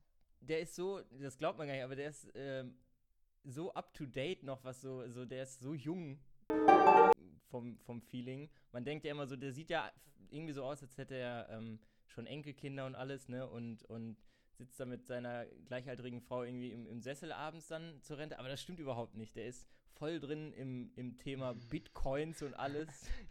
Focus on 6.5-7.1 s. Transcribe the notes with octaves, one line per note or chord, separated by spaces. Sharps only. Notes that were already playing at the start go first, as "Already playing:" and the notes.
Already playing: D#4 A4
G4 G5
A5
A#4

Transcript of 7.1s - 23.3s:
vom, vom Feeling. Man denkt ja immer so, der sieht ja irgendwie so aus, als hätte er ähm, schon Enkelkinder und alles, ne? Und, und sitzt da mit seiner gleichaltrigen Frau irgendwie im, im Sessel abends dann zur Rente. Aber das stimmt überhaupt nicht. Der ist voll drin im, im Thema Bitcoins und alles.